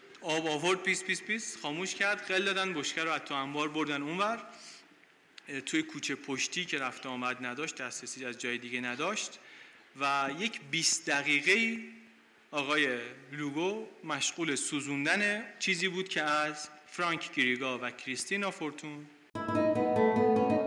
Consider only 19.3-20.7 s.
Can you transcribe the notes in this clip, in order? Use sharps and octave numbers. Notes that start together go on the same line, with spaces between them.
E4
E4
D#4
B3
A3
B3
C#4
D#4